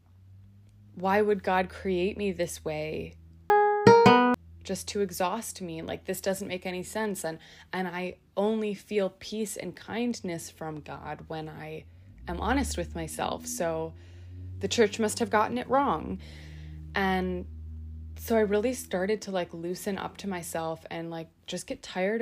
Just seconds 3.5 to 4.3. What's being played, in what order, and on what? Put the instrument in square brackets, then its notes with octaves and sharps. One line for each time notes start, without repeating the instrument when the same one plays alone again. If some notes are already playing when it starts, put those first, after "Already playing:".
Already playing: [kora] G#4
A#4
B3